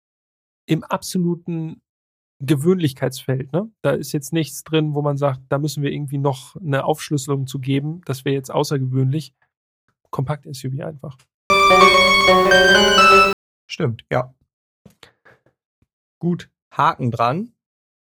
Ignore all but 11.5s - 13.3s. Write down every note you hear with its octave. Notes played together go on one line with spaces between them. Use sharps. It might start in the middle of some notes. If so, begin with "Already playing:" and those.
Already playing: G3 D6
F#3
G3 C#6
F#3
G3
F#3 G6
G3
G#3 F#6
G3 E6
G3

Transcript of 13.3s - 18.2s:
Stimmt, ja. Gut, Haken dran.